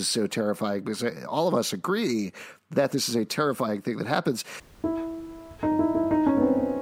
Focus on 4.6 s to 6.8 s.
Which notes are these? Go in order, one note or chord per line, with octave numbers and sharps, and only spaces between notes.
E4
D#4
E4
E4
D#4
C#4
B3
C4
B3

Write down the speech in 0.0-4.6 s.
is so terrifying, because all of us agree that this is a terrifying thing that happens.